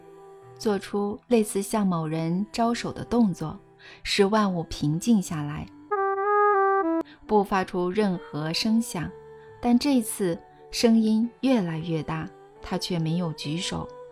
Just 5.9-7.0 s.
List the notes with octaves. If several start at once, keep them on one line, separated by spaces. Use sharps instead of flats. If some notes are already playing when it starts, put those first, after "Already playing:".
G#4
G4
G4
G#4
G4
E4